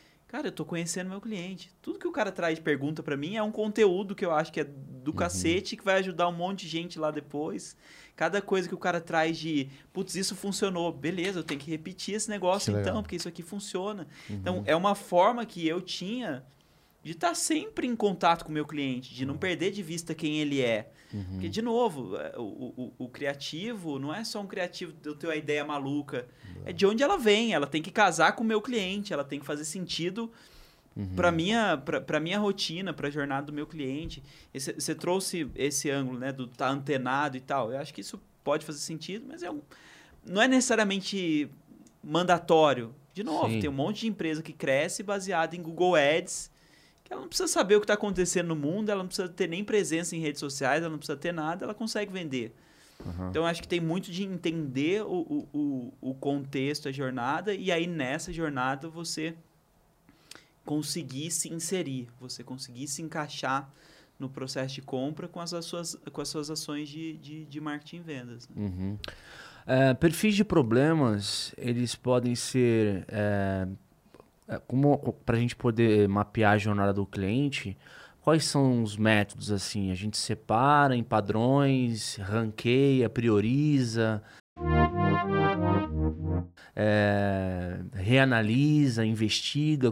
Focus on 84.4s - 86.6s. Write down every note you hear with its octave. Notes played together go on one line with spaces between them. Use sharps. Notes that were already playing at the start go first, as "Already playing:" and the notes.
D#2 D#3 F4
G2 D#3 F4
G2 D#3 G3 G4
G2 F3 D#4
D#2 D#3
F2 D#3